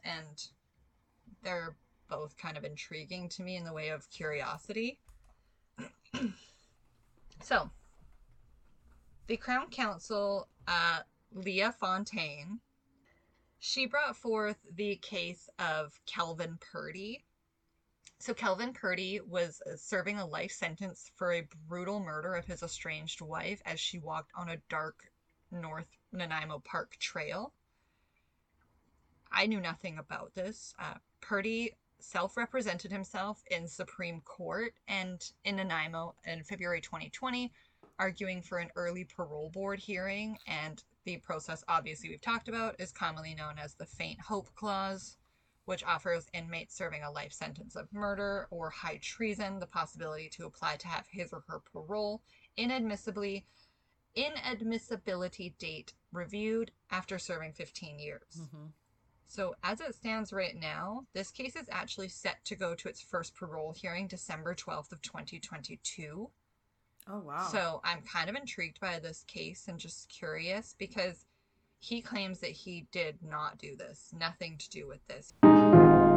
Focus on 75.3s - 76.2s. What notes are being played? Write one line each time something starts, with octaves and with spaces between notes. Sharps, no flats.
G#3 D#4
G#1 F4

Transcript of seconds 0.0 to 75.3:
And they're both kind of intriguing to me in the way of curiosity. so, the Crown Counsel, uh, Leah Fontaine, she brought forth the case of Kelvin Purdy. So, Kelvin Purdy was uh, serving a life sentence for a brutal murder of his estranged wife as she walked on a dark North Nanaimo Park trail. I knew nothing about this. Uh, Purdy self represented himself in Supreme Court and in Nanaimo in February 2020, arguing for an early parole board hearing. And the process, obviously, we've talked about, is commonly known as the Faint Hope Clause, which offers inmates serving a life sentence of murder or high treason the possibility to apply to have his or her parole inadmissibly inadmissibility date reviewed after serving 15 years. Mm-hmm. So, as it stands right now, this case is actually set to go to its first parole hearing December 12th of 2022. Oh wow. So, I'm kind of intrigued by this case and just curious because he claims that he did not do this, nothing to do with this.